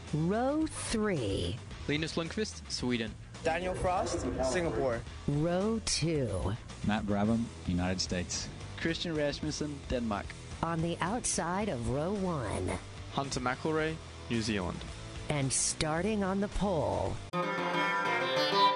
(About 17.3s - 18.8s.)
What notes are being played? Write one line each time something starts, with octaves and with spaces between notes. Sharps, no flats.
F3
G2 G3
F2 F3
G2 G3
A#2 A#3
C3 C4
D3 D4
G3 G4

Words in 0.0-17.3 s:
Row 3. Linus Lundqvist, Sweden. Danial Frost, Singapore. Row 2. Matt Brabham, United States. Christian Rasmussen, Denmark. On the outside of row 1. Hunter McElrea, New Zealand. And starting on the pole.